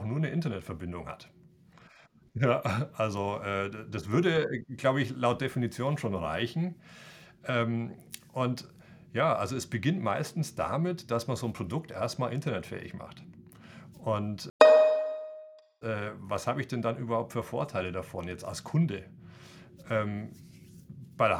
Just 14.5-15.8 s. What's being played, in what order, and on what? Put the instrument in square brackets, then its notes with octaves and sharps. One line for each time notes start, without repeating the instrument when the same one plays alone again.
[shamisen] D#5